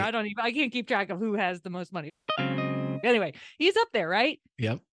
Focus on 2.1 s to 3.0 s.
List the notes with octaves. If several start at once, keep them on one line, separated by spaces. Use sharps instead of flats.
D#5
C#2 C#3 F#3 C4 F5
D#5